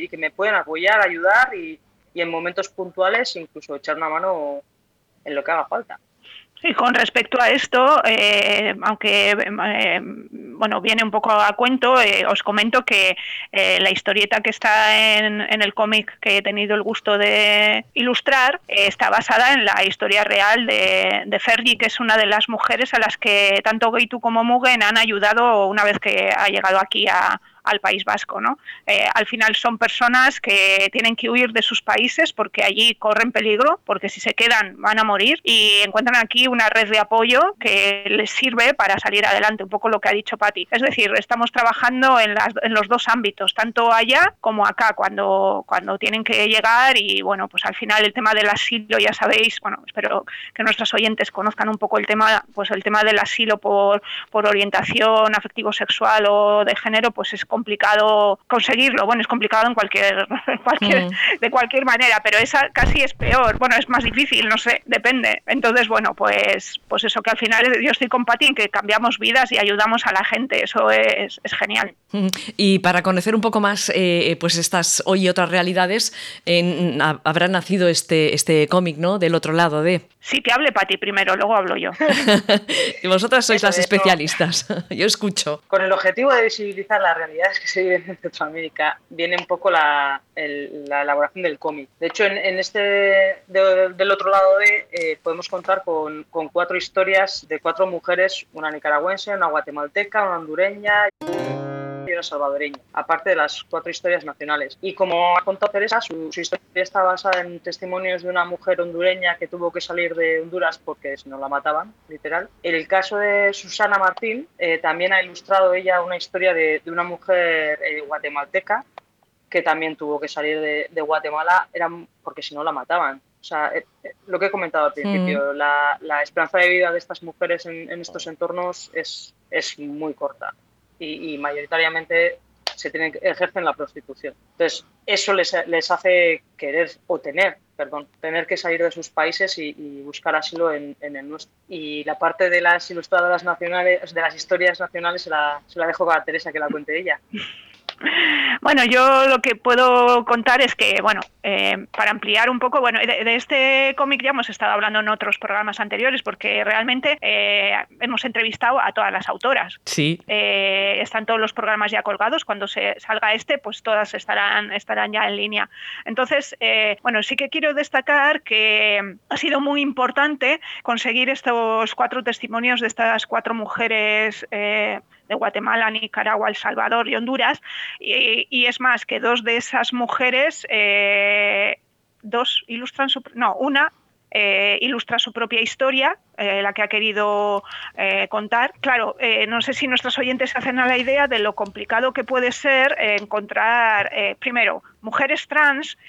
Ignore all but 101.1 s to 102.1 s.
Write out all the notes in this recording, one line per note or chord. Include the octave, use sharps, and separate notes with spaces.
D#4
F3
G3
C3
C#3